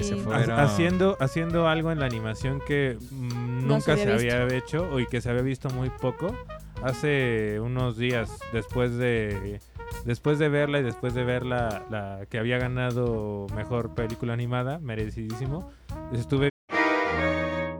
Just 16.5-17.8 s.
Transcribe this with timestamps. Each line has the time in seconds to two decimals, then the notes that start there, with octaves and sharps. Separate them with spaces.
16.71 D#4 E4 G4 A#4 B4 F5
17.11 E2 D#4 C#5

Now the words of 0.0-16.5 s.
Sí. se fueron... Ha- Haciendo, haciendo algo en la animación que mm, No nunca se se había había hecho o y que se había visto muy poco. Hace unos días, después de después de verla y después de ver la, la que había ganado mejor película animada, merecidísimo, estuve